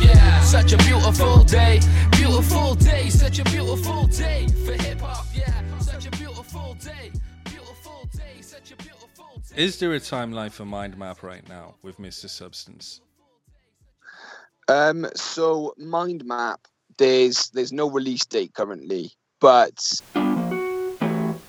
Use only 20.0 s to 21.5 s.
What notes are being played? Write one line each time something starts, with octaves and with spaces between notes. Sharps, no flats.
G3 B3 D4 F4
F3 A#3
F#4
E3 A3 F#4 G4 C#5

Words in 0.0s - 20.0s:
Yeah, such a beautiful day, beautiful day, such a beautiful day for hip hop. Is there a timeline for Mind Map right now with Mr. Substance? Um, so Mind Map, there's there's no release date currently, but